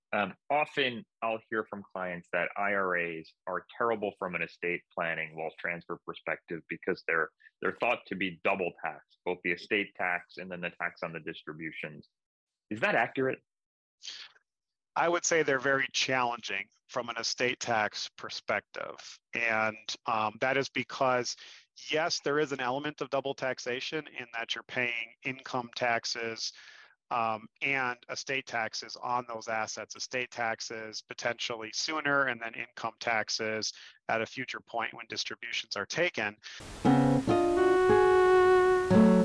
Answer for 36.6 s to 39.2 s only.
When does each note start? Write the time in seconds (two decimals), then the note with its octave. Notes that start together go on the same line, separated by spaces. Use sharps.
36.85 C#3 B3 C4
37.27 D4 F4 D#5
37.57 F#4
37.89 G#4
38.90 F#3 A3